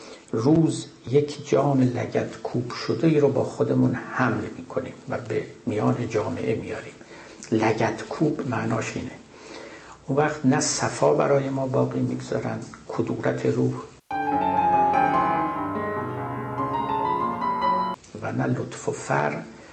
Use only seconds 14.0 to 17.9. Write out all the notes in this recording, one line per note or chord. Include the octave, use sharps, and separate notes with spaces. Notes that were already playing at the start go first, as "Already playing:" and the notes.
D3 G5
F#2 G#5
A5
F3 G#5
C3 G#5
D2 G5
E3 C6
D#3
G2
G#3
B2
C#2
G#3
C#3 C6
A#5
G#3
A5
F3
B5
A#2 C6
C6
C2 B5
F#3 B5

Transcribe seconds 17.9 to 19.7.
و نه لطف و فر